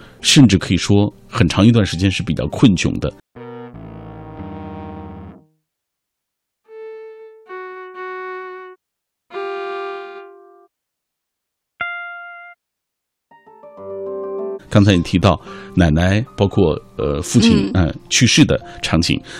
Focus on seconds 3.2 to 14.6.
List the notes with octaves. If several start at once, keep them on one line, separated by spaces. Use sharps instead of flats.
B2 A#4
A1 D#3
E2 G2 D4
A4
F#4
F#4
F4 G4
F5
A#5
A4
D5
G2
D5
C4
G4
A3